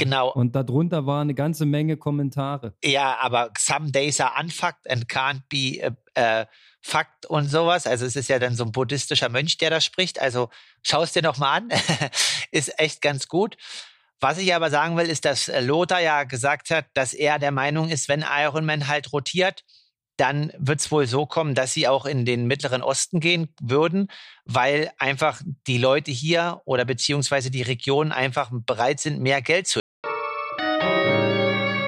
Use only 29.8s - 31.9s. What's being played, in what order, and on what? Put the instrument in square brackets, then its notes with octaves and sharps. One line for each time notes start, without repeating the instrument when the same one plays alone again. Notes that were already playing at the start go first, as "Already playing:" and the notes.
[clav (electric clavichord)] A4 A#4 [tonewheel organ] D5 C#6 E6
[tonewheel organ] D#4 [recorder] D#5 [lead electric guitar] F#5
[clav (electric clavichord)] F3 F#3 E4 [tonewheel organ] G4 [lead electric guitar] C#5
[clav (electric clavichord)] A2 C#3 D#4 [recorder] G3